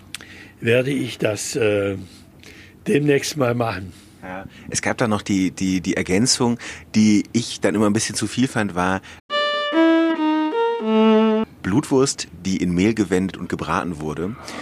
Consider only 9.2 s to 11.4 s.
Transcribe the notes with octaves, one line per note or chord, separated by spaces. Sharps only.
D5
E4
D#4
A#4
A3